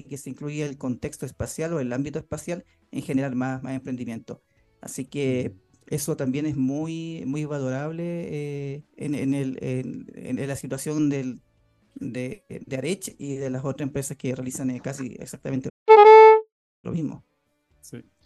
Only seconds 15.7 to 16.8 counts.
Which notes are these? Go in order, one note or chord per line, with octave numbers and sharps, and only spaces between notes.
A4
G#4
A4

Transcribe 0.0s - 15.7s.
que se incluya el contexto espacial o el ámbito espacial en generar más, más emprendimiento. Así que eso también es muy, muy valorable eh, en, el, en, la situación del, de, de Arech y de las otras empresas que realizan eh, casi exactamente